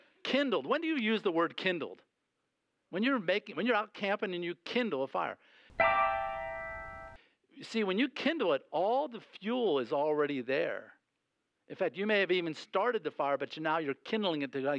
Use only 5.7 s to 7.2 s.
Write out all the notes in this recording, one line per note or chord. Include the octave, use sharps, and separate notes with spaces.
E5 G5 A5 A#5 D6